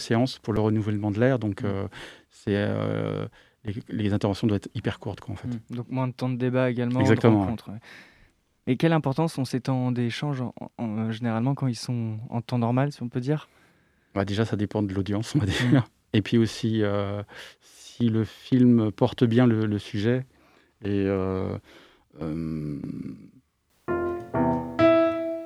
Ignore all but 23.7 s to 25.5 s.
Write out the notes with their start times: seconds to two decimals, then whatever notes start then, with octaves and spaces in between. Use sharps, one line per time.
23.88 F1 F4
24.34 E2 C3
24.79 E4